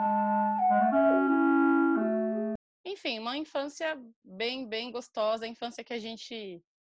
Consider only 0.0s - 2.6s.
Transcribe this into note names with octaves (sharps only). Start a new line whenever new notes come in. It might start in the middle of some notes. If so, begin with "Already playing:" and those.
Already playing: G#3 A5
F#5
G#3
A3
C#4 E5
F#4
C#4 E4
A3 F#4 G#4
G#4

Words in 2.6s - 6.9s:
Enfim, uma infância bem, bem gostosa, a infância que a gente